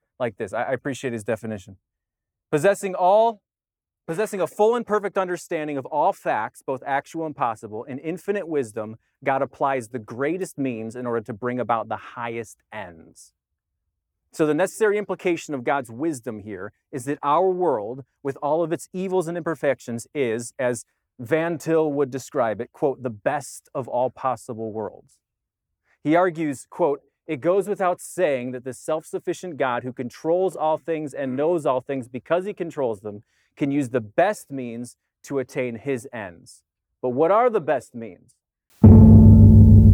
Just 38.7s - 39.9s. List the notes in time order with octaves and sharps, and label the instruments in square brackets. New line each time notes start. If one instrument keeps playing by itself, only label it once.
[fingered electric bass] G#1 C#2 G2 A3